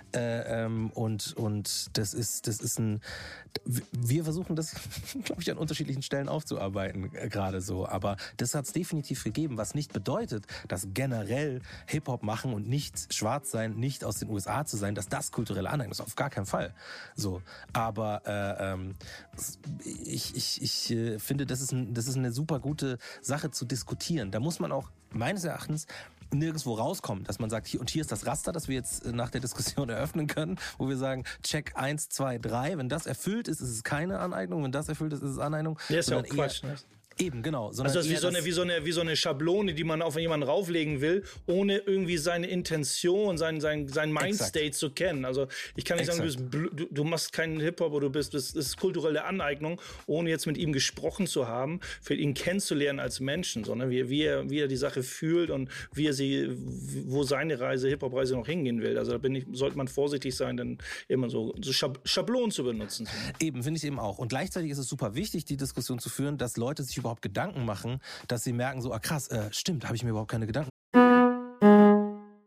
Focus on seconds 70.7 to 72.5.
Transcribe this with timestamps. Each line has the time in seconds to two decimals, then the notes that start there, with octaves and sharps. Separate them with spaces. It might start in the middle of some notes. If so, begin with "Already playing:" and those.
70.94 B3
71.62 G#3